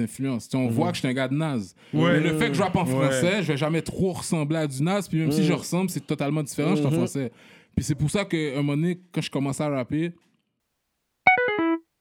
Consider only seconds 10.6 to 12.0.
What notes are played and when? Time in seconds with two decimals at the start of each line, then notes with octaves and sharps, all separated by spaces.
11.27 F#5
11.38 B4
11.48 G#4
11.59 E4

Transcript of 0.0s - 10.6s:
influences. Tu sais, on voit que je suis un gars de naze. Ouais. Mais le fait que je rappe en français, je vais jamais trop ressembler à du naze. Puis même si je ressemble, c'est totalement différent, je suis en français. Puis c'est pour ça qu'à un moment donné, quand je commençais à rapper,